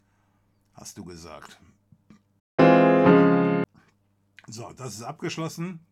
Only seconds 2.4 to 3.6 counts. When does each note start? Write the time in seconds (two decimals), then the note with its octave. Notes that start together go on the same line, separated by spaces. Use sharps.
2.59 E3 G#3 C4 F4 G#4
3.04 C#3 F3 G#3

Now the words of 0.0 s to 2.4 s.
Hast du gesagt.